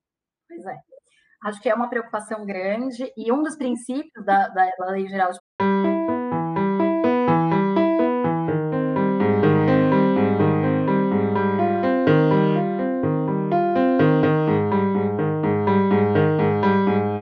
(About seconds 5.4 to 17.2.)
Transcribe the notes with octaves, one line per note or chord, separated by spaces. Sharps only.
G3
E4
B3
E3
G3
E4
B3
E3
G3
E4
B3
E3
D#3
C4
G3
G#2
D#3
C4
G3
G#2
D#3
C4
G3
G#2
G3
F4
C4
D#3
G3
F4
C4
D#3
G3
F4
C4
D#3
D#3
G#2
G3
G#2
D#3
G#2
G3
G#2
D#3
G#2
G3
G#2